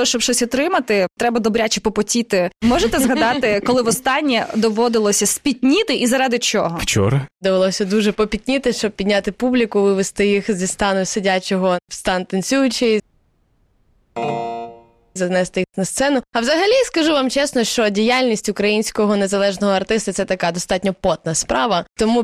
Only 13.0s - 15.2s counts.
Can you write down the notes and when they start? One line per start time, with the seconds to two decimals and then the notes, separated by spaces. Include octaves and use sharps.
14.17 A#2
14.23 D3
14.28 A#2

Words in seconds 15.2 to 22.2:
занести їх на сцену. А взагалі скажу вам чесно, що діяльність українського незалежного артиста це така достатньо потна справа. Тому